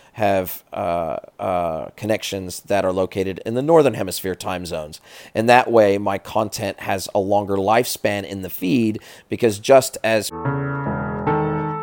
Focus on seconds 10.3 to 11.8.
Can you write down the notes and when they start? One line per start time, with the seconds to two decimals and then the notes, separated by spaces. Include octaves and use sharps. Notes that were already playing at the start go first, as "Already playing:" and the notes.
Already playing: E2 A4
10.45 C#3
10.86 E1
11.27 D#3 A4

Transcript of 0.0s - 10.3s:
have uh, uh, connections that are located in the northern hemisphere time zones. And that way, my content has a longer lifespan in the feed because just as